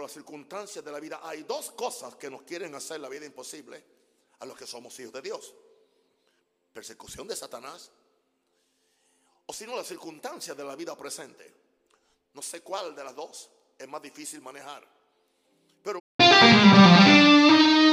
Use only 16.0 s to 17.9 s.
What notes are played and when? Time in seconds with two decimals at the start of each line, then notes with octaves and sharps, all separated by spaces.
16.20 F4
16.31 G4
16.42 A#3
16.52 G#3
16.63 G3
16.74 G3
16.85 F3
16.96 G3
17.06 D4
17.49 D#4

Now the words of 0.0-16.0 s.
las circunstancias de la vida. Hay dos cosas que nos quieren hacer la vida imposible a los que somos hijos de Dios. Persecución de Satanás o si no las circunstancias de la vida presente. No sé cuál de las dos es más difícil manejar. Pero